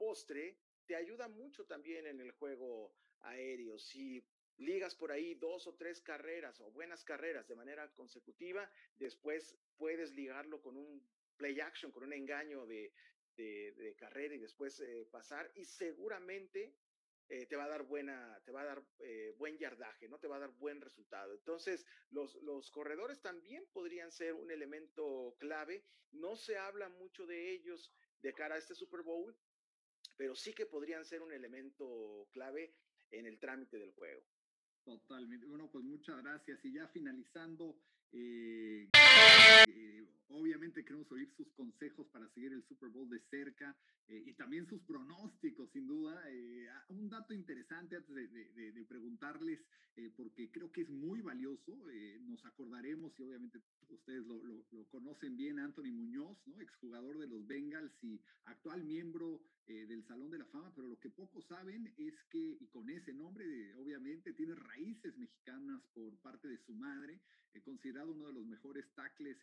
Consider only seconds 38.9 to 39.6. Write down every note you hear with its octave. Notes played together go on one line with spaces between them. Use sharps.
D4
C4
A3
C4
A3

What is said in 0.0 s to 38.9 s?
postre te ayuda mucho también en el juego aéreo. Si ligas por ahí dos o tres carreras o buenas carreras de manera consecutiva, después puedes ligarlo con un play action, con un engaño de, de, carrera y después eh, pasar y seguramente eh, te va a dar buena, te va a dar eh, buen yardaje, ¿no? Te va a dar buen resultado. Entonces, los, los corredores también podrían ser un elemento clave. No se habla mucho de ellos de cara a este Super Bowl, pero sí que podrían ser un elemento clave en el trámite del juego. Totalmente. Bueno, pues muchas gracias. Y ya finalizando, eh,